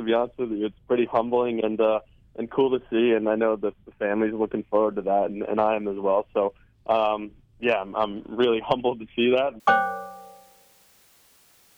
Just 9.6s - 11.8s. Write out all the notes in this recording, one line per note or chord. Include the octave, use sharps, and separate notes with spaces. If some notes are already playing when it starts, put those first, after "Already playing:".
A#4 C5 C#5 G5 D6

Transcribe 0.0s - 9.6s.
To be honest with you, it's pretty humbling and uh, and cool to see. And I know that the family's looking forward to that, and, and I am as well. So um, yeah, I'm, I'm really humbled to see that.